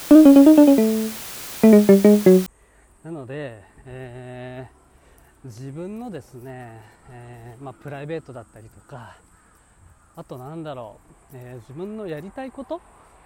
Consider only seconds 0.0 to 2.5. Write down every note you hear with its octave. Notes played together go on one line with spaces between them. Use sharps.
D4
D#4
C#4
C#4
D#4
D4
C#4
A3
A3
G#3
G3
G#3
F#3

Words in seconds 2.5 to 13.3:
なので、えー、自分のですね、えー、まあ、プライベートだったりとかあとなんだろう、え自分のやりたいこと